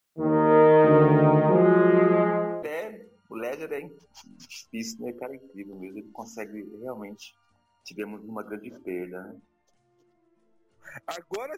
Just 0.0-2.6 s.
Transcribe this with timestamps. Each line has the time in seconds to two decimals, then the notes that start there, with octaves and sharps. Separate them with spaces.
0.18 D#2 D#3
0.83 D2
1.49 F3 F#3 G#3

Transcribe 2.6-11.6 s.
cara. é, o Ledger é difícil, né, cara? É incrível mesmo. Ele consegue realmente. Tivemos uma grande perda, né? Agora